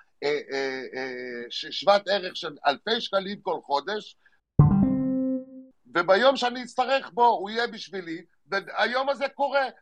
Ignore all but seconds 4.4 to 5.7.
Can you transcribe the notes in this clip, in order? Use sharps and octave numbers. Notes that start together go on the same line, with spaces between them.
D3
G3
C4